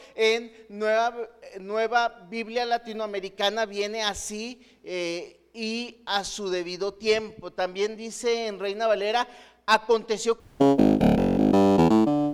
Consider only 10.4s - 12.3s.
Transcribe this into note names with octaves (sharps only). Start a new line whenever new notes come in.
C#3
G#1
D1
F#1
G#1
G2
E2
A2
D3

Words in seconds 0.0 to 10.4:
en Nueva, Nueva Biblia Latinoamericana viene así y a su debido tiempo. También dice en Reina Valera, aconteció